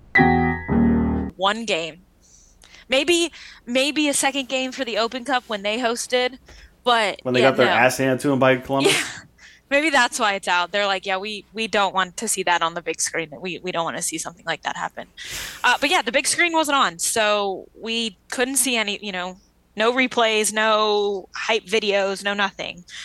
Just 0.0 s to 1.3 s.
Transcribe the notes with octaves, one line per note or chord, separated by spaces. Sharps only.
E2 F#4 G5 G#6 A#6 B6
D#1 A#1 D#2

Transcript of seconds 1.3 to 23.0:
one game maybe maybe a second game for the open cup when they hosted but when they yeah, got their no. ass handed to them by Columbus. Yeah. Maybe that's why it's out. They're like, yeah, we we don't want to see that on the big screen. We we don't want to see something like that happen. Uh, but yeah, the big screen wasn't on, so we couldn't see any. You know, no replays, no hype videos, no nothing.